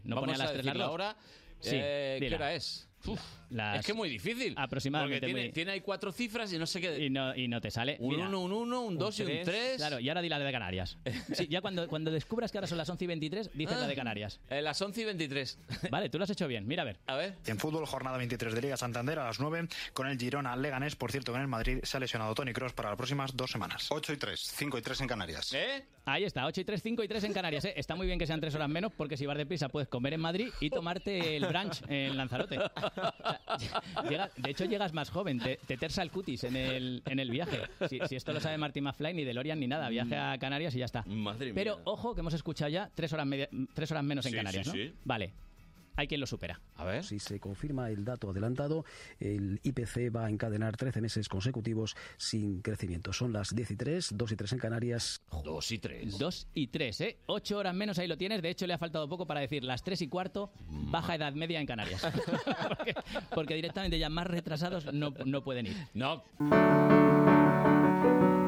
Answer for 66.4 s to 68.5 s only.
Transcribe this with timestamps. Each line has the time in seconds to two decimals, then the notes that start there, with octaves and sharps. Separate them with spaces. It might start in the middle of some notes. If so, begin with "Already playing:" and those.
Already playing: D3
66.51 F#3 A3 D4
66.70 D3
66.90 F#3 A3 D4
67.08 D3
67.27 F#3 A3 D4
67.46 D3
67.64 F#3 A3 D4
67.83 F#3
68.02 B3 D4
68.21 F#3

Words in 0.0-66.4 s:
No Vamos pone a las a 3 decir las la hora. Sí, Eh, ¿Qué hora es? Uf, Las- Es que es muy difícil. Aproximadamente Porque tiene, muy- tiene ahí cuatro cifras y no sé qué. Y no, y no te sale. Un Mira, uno, un uno, un dos y un tres. Claro, y ahora di la de Canarias. Sí, ya cuando, cuando descubras que ahora son las 11 y 23, dices la de Canarias. Eh, las 11 y 23. Vale, tú lo has hecho bien. Mira, a ver. A ver. En fútbol, jornada 23 de Liga Santander a las 9 con el Girona Leganés. Por cierto, que en el Madrid se ha lesionado Tony Cross para las próximas dos semanas. 8 y 3, 5 y 3 en Canarias. ¿Eh? Ahí está, 8 y 3, 5 y 3 en Canarias. ¿eh? Está muy bien que sean 3 horas menos porque si vas deprisa puedes comer en Madrid y tomarte el brunch en Lanzarote. Llega- de hecho, llegas más joven, te, te tersa el cutis en el, en el viaje. Si, si esto lo sabe Martin McFly, ni DeLorean ni nada. Viaje a Canarias y ya está. Madre mía. Pero ojo que hemos escuchado ya 3 horas, media- tres horas menos en Sí, Canarias, sí, ¿no? sí. Vale. Hay quien lo supera. A ver. Si se confirma el dato adelantado, el IPC va a encadenar 13 meses consecutivos sin crecimiento. Son las 10 y 3, 2 y 3 en Canarias. 2 y 3. 2 y 3, ¿eh? 8 horas menos, ahí lo tienes. De hecho, le ha faltado poco para decir las 3 y cuarto, baja edad media en Canarias. porque, porque directamente ya más retrasados no, no pueden ir. No,